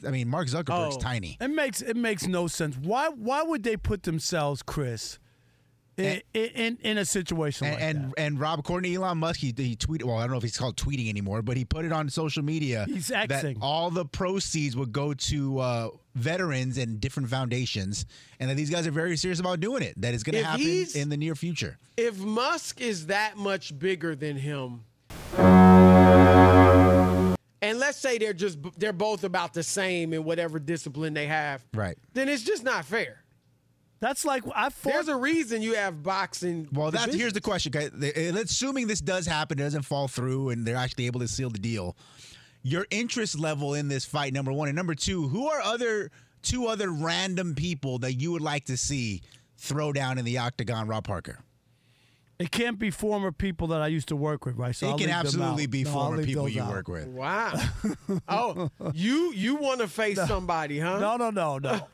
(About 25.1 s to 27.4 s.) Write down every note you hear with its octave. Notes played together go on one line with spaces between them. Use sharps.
F#2 F#3